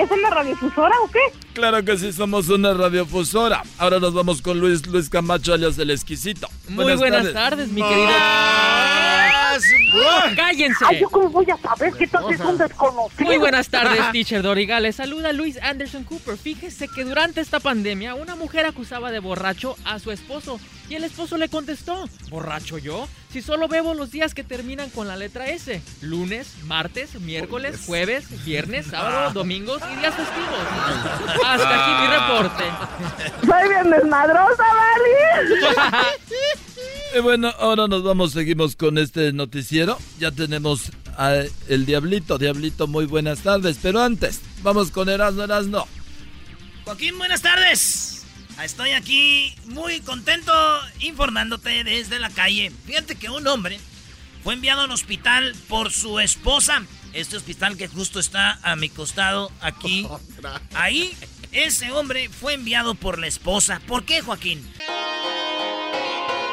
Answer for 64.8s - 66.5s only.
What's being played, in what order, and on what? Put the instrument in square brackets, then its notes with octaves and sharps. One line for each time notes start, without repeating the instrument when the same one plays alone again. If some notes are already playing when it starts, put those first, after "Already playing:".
Already playing: [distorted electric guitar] D#4
[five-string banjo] A#3 F4 G#4
F3 G#3 B3
F3 G#3 B3
[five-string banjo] F3 A#3 C#4 G#4 B4 [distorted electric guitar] F#4
[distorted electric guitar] F4
[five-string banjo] F3 A#3 C#4 G#4 B4 [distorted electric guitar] F4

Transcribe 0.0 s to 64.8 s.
¿Es una radiofusora o qué? Claro que sí, somos una radiofusora. Ahora nos vamos con Luis Luis Camacho, alias el exquisito. Muy buenas, tardes, mi querido. ¡Cállense! Ay, ¿yo cómo voy a saber que tú es un desconocido? Muy buenas tardes, teacher Doriga. Les saluda Luis Anderson Cooper. Fíjese que durante esta pandemia una mujer acusaba de borracho a su esposo y el esposo le contestó, ¿borracho yo? Si solo bebo los días que terminan con la letra S. Lunes, martes, miércoles, jueves, viernes, sábado, domingos y días festivos. Hasta aquí mi reporte. Soy bien desmadrosa, ¿vale? Y bueno, ahora nos vamos, seguimos con este noticiero. Ya tenemos a el Diablito. Diablito, muy buenas tardes. Pero antes, vamos con Erasmo Erasmo. Joaquín, buenas tardes. Estoy aquí muy contento informándote desde la calle. Fíjate que un hombre fue enviado al hospital por su esposa. Este hospital que justo está a mi costado aquí. Ahí, ese hombre fue enviado por la esposa. ¿Por qué, Joaquín?